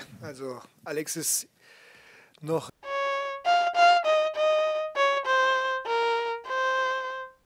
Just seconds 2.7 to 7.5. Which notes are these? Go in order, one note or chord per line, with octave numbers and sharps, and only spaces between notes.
C#5
F5
F5
D#5
D#5
C#5
C5
A#4
C5